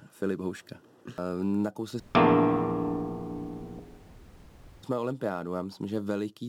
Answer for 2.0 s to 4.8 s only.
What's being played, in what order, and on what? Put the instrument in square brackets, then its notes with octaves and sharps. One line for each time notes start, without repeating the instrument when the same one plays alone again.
[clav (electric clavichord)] A#1 E2 D3 A3 A#3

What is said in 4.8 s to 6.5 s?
jsme olympiádu. Já myslím, že veliký